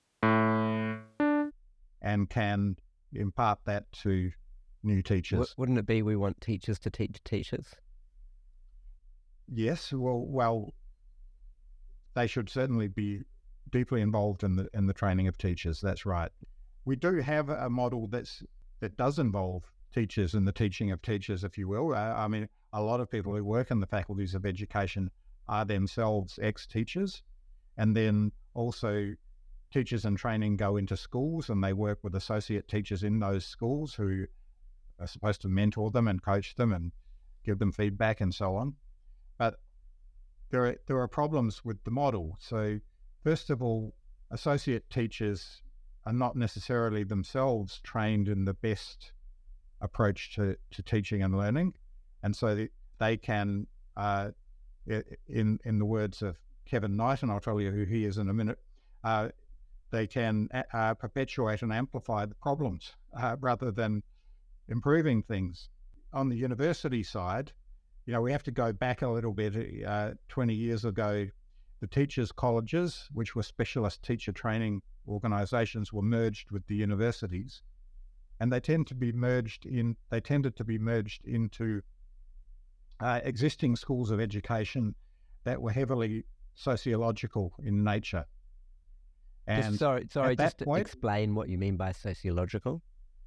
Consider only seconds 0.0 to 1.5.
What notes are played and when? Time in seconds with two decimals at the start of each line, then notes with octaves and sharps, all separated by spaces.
0.23 A2
1.20 D4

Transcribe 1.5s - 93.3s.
and can impart that to new teachers. Wouldn't it be we want teachers to teach teachers? Yes. Well, well, they should certainly be deeply involved in the in the training of teachers. That's right. We do have a model that's that does involve teachers and the teaching of teachers, if you will. Uh, I mean, a lot of people who work in the faculties of education are themselves ex-teachers, and then also teachers in training go into schools and they work with associate teachers in those schools who are supposed to mentor them and coach them and give them feedback and so on. But there are, there are problems with the model. So, first of all, associate teachers are not necessarily themselves trained in the best approach to, to teaching and learning. And so they can, uh, in, in the words of Kevin Knight, and I'll tell you who he is in a minute, uh, they can uh, perpetuate and amplify the problems uh, rather than improving things. On the university side, you know, we have to go back a little bit. Uh, 20 years ago, the teachers' colleges, which were specialist teacher training organisations, were merged with the universities, and they tend to be merged in. They tended to be merged into uh, existing schools of education that were heavily sociological in nature. And just, sorry, sorry, just to point, explain what you mean by sociological.